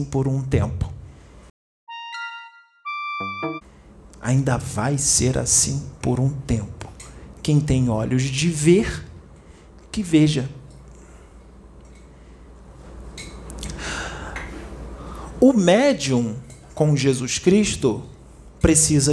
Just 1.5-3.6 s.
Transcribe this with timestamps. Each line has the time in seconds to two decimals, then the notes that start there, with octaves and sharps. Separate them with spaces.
1.88 A#5
2.13 F6 B6
2.85 D6
3.20 G2
3.43 D#3 E4